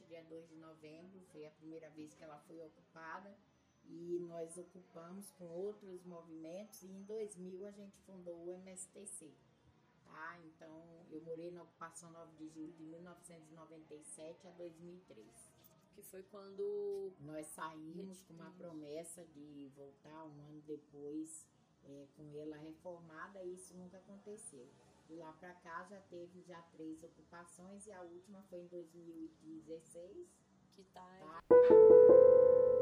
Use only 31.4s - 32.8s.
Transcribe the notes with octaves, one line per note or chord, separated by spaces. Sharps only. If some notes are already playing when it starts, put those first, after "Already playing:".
B4
A4
B4
C5